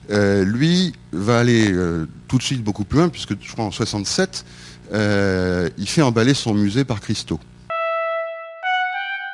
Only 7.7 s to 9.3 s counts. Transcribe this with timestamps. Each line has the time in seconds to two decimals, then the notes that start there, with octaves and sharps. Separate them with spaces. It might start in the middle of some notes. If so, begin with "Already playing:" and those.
Already playing: E5
8.63 F#5
8.94 G5